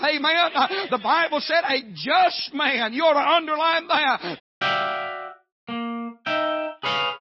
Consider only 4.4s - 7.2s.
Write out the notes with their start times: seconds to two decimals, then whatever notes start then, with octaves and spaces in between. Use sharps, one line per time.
4.62 F#4 D5 E5 F5 G5
5.69 A#3
6.26 D#4 E5 G5
6.83 G#4 B4 C#5 F5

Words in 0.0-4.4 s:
Amen. The Bible said a just man. You ought to underline that.